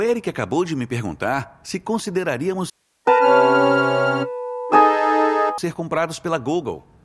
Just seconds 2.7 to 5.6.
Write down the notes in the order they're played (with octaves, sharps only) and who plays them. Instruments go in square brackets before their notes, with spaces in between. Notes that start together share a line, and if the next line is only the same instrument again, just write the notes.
[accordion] A#4 A#5 [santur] B4 A5
[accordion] C3 C#4 F6
[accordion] D#4 G#4 A4 [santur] D#5 G#5 E6